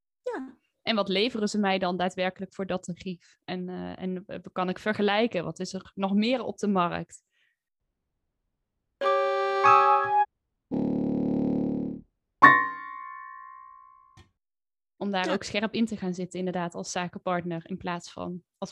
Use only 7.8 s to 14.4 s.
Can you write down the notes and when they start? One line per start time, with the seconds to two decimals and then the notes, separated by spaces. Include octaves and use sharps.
9.01 G4 C#5 D6
9.64 G#5 C#6 D#6 E6
10.71 D1
12.42 C6 C#6 A6 A#6